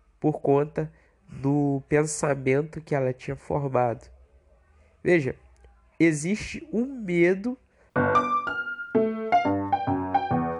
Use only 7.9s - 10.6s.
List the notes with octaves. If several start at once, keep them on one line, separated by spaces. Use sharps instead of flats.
G1
D6
F6
A3
F5
G2
G5
F#2
G5
E2